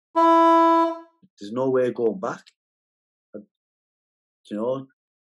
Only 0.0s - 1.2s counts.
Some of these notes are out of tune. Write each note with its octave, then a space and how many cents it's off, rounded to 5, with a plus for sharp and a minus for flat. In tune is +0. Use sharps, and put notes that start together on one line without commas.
E4 +10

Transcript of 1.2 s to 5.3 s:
There's no way going back. Do you know?